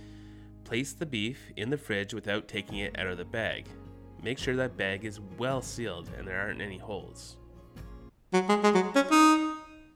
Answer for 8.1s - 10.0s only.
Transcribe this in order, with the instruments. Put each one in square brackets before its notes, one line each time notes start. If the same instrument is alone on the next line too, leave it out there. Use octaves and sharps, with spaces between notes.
[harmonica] F#3
G#3
G#3
F#3
C#4
D#4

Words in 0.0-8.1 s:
Place the beef in the fridge without taking it out of the bag. Make sure that bag is well sealed and there aren't any holes.